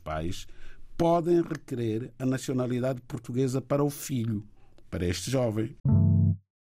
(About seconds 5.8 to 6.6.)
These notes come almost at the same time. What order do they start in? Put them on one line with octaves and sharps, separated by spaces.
C#3 A3 G2 E3